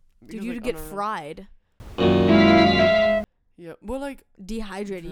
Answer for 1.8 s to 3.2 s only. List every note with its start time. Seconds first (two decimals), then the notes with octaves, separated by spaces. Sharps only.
1.98 F#2 A#2 D#3
2.28 G#3 E4 F5 B6
2.79 E5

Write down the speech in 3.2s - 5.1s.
Yeah, well, like dehydrated.